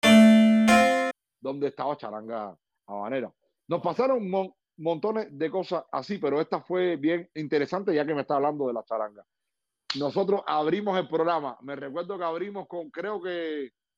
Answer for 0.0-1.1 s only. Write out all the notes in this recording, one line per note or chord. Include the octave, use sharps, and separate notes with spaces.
A3 D4
C4 F4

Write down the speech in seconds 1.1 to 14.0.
donde estaba Charanga Habanera. Nos pasaron mon montones de cosas así, pero esta fue bien interesante ya que me está hablando de la charanga. Nosotros abrimos el programa, me recuerdo que abrimos con creo que